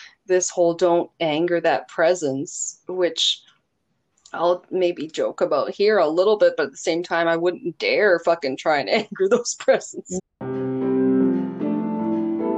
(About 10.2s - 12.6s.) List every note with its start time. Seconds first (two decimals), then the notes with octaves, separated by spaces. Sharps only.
10.41 C3
10.81 G3 C4
11.20 F3
11.60 A3 D4
11.99 A2
12.39 G3 B3 E4 A4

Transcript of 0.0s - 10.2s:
this whole don't anger that presence, which I'll maybe joke about here a little bit, but at the same time, I wouldn't dare fucking try and anger those presences.